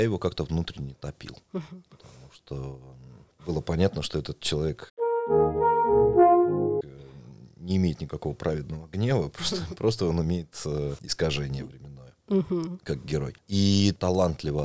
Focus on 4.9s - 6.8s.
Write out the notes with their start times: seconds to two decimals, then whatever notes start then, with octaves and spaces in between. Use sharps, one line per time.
4.99 A#4
5.29 D#2 D#3 A#3 G#4
5.58 A#4
5.86 C2 A#2 A#3 G#4
6.15 F4
6.44 G#2 D#3 G#3 C4 G#4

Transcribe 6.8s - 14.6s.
э, не имеет никакого праведного гнева, просто, просто он имеет э, искажение временное. Мгм. как герой. И талантливо